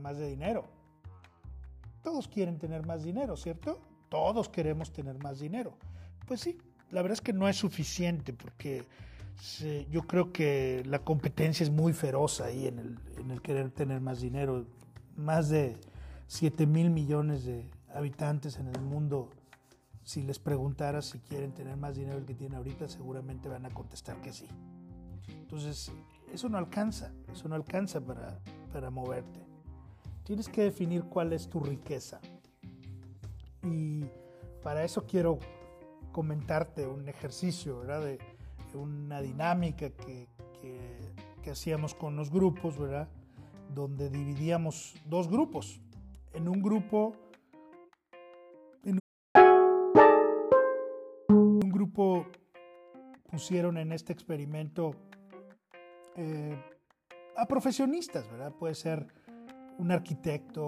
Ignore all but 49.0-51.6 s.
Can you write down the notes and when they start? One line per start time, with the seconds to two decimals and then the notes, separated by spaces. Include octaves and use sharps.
49.35 F#4 G#4 E5 F#5 G#5
49.95 D#4 G#4 A4 D5 A5 A#5
50.52 C5
51.29 G#3